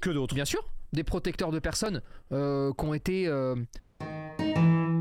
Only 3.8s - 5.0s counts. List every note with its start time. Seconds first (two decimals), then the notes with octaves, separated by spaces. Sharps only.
4.00 D#3
4.39 D#4
4.56 E3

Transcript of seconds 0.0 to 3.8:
que d'autres? bien sûr. Des protecteurs de personnes euh, qui ont été, euh,